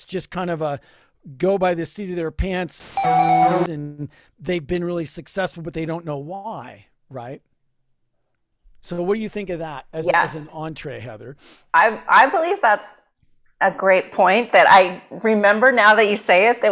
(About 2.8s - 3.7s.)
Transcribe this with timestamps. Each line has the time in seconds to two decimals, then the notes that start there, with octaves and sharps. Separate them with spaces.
2.97 G5
3.04 E3 F#5
3.19 G5
3.29 F#5
3.42 F3
3.50 F#3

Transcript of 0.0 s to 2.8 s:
just kind of a go by the seat of their pants